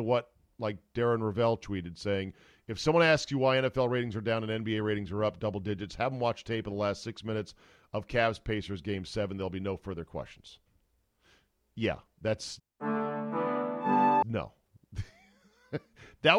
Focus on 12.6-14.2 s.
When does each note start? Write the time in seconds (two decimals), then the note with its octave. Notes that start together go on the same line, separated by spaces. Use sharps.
12.81 D3 A3 D4
13.33 E3 B3 D4
13.84 D3 G3 B3 A5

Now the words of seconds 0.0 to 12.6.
what, like Darren Rovell tweeted, saying, if someone asks you why NFL ratings are down and NBA ratings are up double digits, have them watch tape of the last six minutes of Cavs Pacers Game 7. There'll be no further questions. Yeah, that's